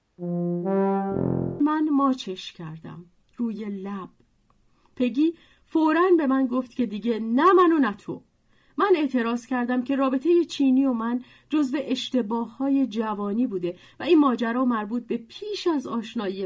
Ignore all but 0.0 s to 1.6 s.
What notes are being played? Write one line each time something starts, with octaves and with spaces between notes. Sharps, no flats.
F3
G3
F1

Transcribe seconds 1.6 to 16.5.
من ماچش کردم. روی لب. پگی فورا به من گفت که دیگه نه من و نه تو. من اعتراض کردم که رابطه چینی و من جزو اشتباه های جوانی بوده و این ماجرا مربوط به پیش از آشنایی